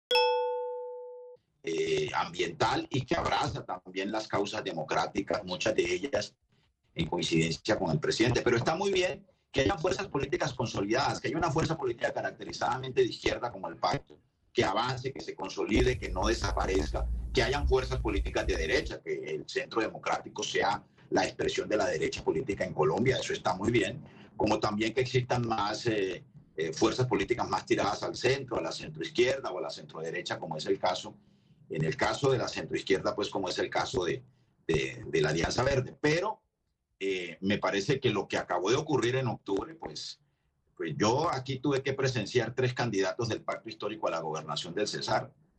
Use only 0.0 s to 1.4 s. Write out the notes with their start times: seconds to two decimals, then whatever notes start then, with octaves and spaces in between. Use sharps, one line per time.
0.11 B4 A5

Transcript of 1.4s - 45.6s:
eh, ambiental y que abraza también las causas democráticas, muchas de ellas en coincidencia con el presidente. Pero está muy bien que haya fuerzas políticas consolidadas, que haya una fuerza política caracterizadamente de izquierda como el pacto, que avance, que se consolide, que no desaparezca, que hayan fuerzas políticas de derecha, que el centro democrático sea la expresión de la derecha política en Colombia, eso está muy bien, como también que existan más eh, eh, fuerzas políticas más tiradas al centro, a la centroizquierda o a la centroderecha, como es el caso, en el caso de la centroizquierda, pues como es el caso de, de, la Alianza Verde. Pero eh, me parece que lo que acabó de ocurrir en octubre, pues, pues yo aquí tuve que presenciar tres candidatos del pacto histórico a la gobernación del Cesar,